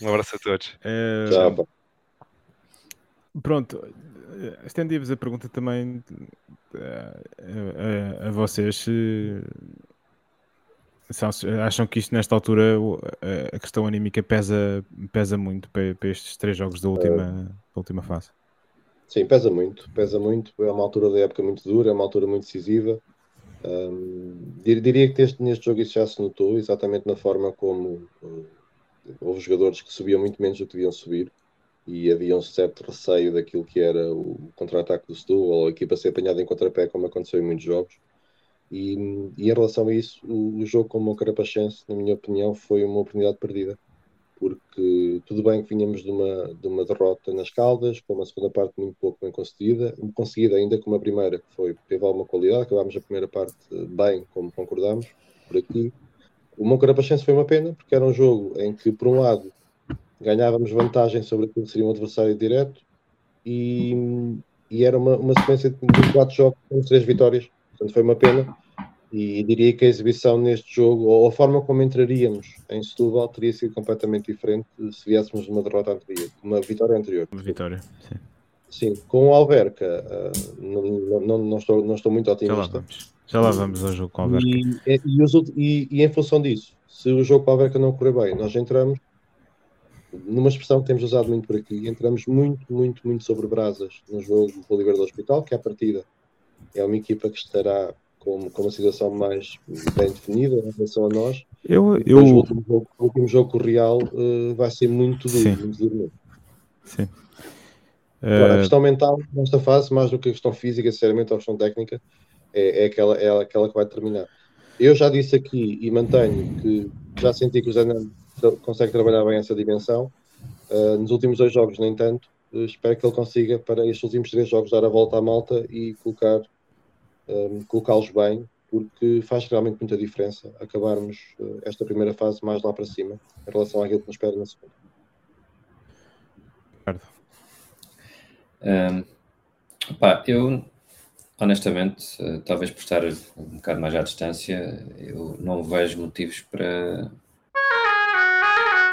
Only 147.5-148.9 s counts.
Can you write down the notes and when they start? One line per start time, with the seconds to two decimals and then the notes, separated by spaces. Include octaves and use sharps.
147.55 C#5
147.71 A#4
147.85 G#4
148.06 G#4
148.14 F#4
148.42 G#4
148.57 A#4
148.66 G#4
148.72 F#4